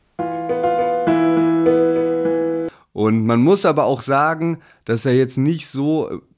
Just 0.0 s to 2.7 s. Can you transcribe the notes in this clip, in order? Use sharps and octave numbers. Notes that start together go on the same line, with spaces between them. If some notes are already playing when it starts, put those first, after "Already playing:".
E3 F4
B3
F4
B3
E3 E4
E3
B3
B3
E3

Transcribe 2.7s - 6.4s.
Und man muss aber auch sagen, dass er jetzt nicht so